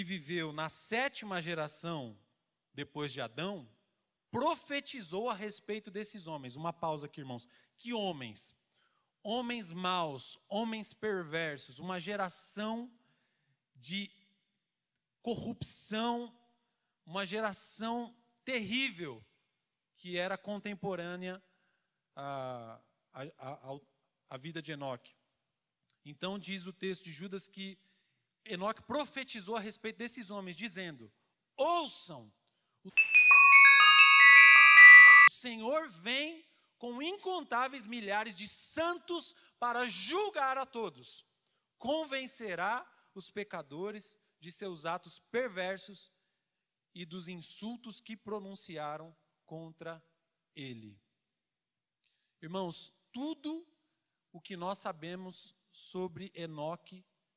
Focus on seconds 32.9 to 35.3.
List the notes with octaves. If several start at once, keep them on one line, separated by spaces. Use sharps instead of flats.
E7
D#7
C#6
C#7
G#6
D#6
E7
B6
D7
D6
B6
D6